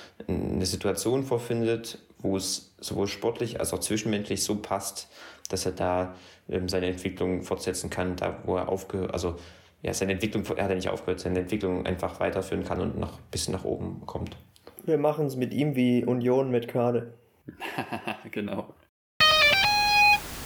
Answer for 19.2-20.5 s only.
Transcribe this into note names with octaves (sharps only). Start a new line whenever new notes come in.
D#5
D#5
D5
G5
G#5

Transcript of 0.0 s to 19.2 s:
eine Situation vorfindet, wo es sowohl sportlich als auch zwischenmenschlich so passt, dass er da ähm, seine Entwicklung fortsetzen kann, da wo er aufgehört, also ja, seine Entwicklung, er hat ja nicht aufgehört, seine Entwicklung einfach weiterführen kann und noch ein bisschen nach oben kommt. Wir machen es mit ihm wie Union mit Kade. genau.